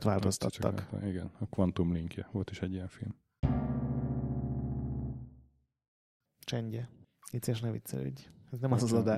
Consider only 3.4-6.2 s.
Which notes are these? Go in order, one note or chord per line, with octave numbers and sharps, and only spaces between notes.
C#2 B2 A#3